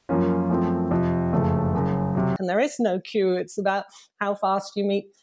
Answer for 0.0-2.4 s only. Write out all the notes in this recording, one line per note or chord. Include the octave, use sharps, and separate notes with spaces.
F#2 F3 A#3 C#4 F4
F#2 F3 A3 C4
F2 C3 F3
F#1 F2 C#3 A3
F#1 F#2 C#3
C3 F#3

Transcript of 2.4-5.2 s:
And there is no queue. It's about how fast you meet